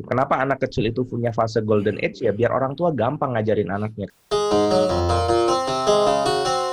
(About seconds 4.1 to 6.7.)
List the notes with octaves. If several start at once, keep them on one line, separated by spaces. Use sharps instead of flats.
G#3
G#2
F#3
F2
A#2
A#2
C4
C3
G#3
C#3
F#4
C4